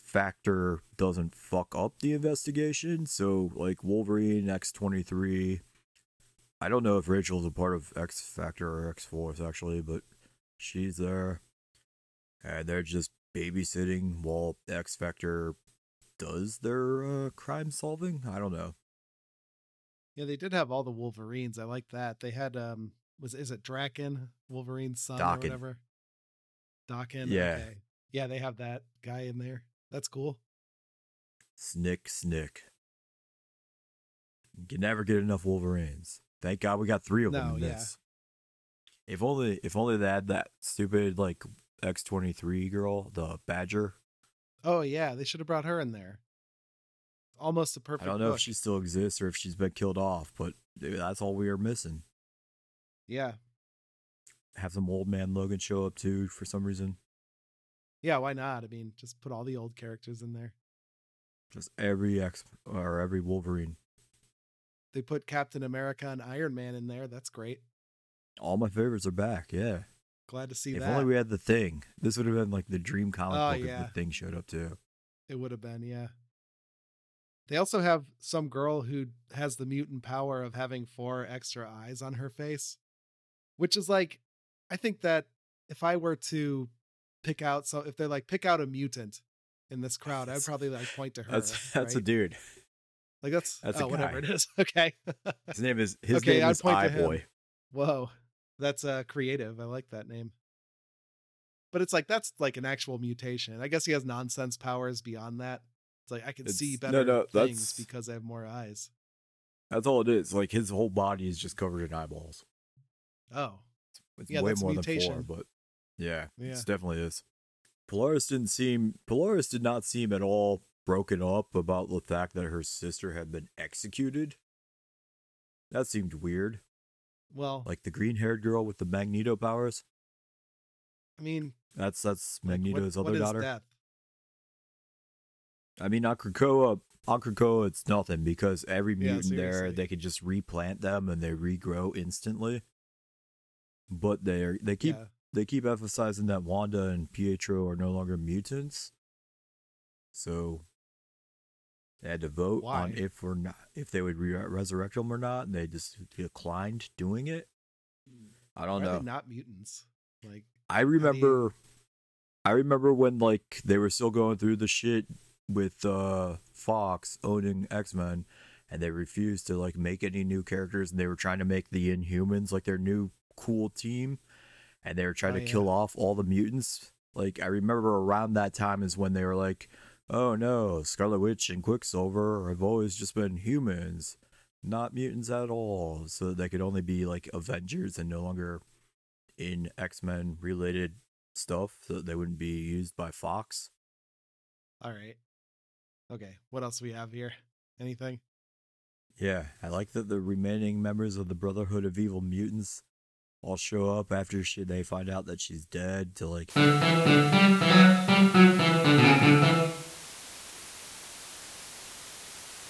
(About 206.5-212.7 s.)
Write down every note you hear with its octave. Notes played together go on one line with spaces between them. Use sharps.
D3
E3
D3
G3
E3
F#3
G3
F#3
E3
D3
B2
C#3
D3
E3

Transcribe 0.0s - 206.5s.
Factor doesn't fuck up the investigation. So like Wolverine, X twenty three. I don't know if Rachel's a part of X Factor or X Force actually, but she's there. And they're just babysitting while X Factor does their uh, crime solving. I don't know. Yeah, they did have all the Wolverines. I like that. They had um was is it Draken, Wolverine's son Daken. or whatever? Daken. Yeah. Okay. Yeah, they have that guy in there. That's cool. Snick, snick. You can never get enough Wolverines. Thank God we got three of them No, in yeah. this. If only, if only they had that stupid like X twenty three girl, the Badger. Oh yeah, they should have brought her in there. Almost a perfect. I don't know if she still exists or if she's been killed off, but dude, that's all we are missing. Yeah, Have some old man Logan show up too for some reason. yeah. Why not? I mean, just put all the old characters in there. Just every X or every Wolverine. They put Captain America and Iron Man in there. That's great. All my favorites are back. Yeah. Glad to see if that. If only we had the thing. This would have been like the dream comic Oh, book yeah. if the thing showed up too. It would have been, yeah. They also have some girl who has the mutant power of having four extra eyes on her face, which is like, I think that if I were to pick out, so if they're like, pick out a mutant in this crowd, I'd probably like point to her. That's that's a dude. like that's, that's oh, whatever it is. Okay. His name is his Okay, name I'd is point Eye. Boy. Whoa, that's uh creative. I like that name. But it's like that's like an actual mutation. I guess he has nonsense powers beyond that. It's like I can It's- see no, better no, things that's- because I have more eyes. That's all it is. Like his whole body is just covered in eyeballs. Oh, It's Yeah, way more mutation. than four, but yeah, Yeah. it definitely is. Polaris didn't seem Polaris did not seem at all broken up about the fact that her sister had been executed. That seemed weird. Well, Like the green haired girl with the Magneto powers. I mean, That's that's like, what- Magneto's what other is daughter. death? I mean, on Krakoa, it's nothing because every Yeah, mutant there, they can just replant them and they regrow instantly. But they are they keep yeah. they keep emphasizing that Wanda and Pietro are no longer mutants. So they had to vote Why? on if or not if they would re- resurrect them or not, and they just declined doing it. I don't are know. not mutants? Like, I remember I remember when like they were still going through the shit with uh Fox owning X-Men and they refused to like make any new characters and they were trying to make the Inhumans like their new cool team and they were trying Oh, to kill off all the mutants. Like I remember around that time is when they were like, "Oh no, Scarlet Witch and Quicksilver have always just been humans, not mutants at all." So they could only be like Avengers and no longer in X Men related stuff, so they wouldn't be used by Fox. All right. Okay. What else we have here? Anything? Yeah, I like that the remaining members of the Brotherhood of Evil Mutants all show up after she, they find out that she's dead to like